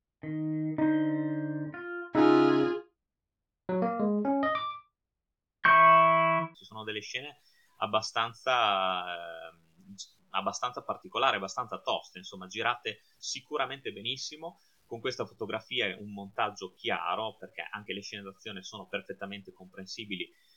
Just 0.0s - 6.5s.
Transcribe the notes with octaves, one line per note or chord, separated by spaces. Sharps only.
D#3
D3 D#4 C5
F4
C#3 D#4 F4 G#4 E5 F#5 G#5
F#3
A#3
G#3
C#4
D#5
D6
E3 E4 C#6 G6